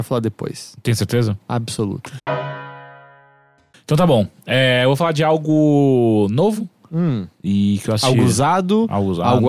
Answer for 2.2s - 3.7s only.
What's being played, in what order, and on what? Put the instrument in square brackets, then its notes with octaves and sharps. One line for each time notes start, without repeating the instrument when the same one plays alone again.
[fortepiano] C#3 B4 D#5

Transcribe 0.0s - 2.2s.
ia falar depois. Tem certeza? Absoluto.